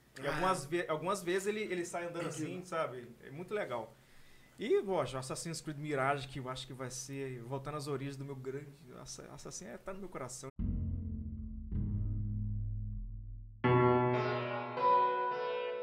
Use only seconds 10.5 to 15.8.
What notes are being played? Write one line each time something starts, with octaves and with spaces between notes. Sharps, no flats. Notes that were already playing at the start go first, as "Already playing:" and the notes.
F1 D2
E1 G#2
B2
A#2 G#3
F#3 B4
A3